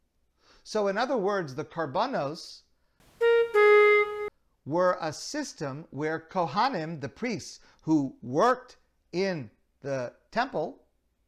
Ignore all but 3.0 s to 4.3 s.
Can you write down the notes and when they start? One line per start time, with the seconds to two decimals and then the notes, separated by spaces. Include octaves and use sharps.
3.21 A#4
3.54 G#4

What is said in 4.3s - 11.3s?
were a system where Kohanim, the priests who worked in the temple,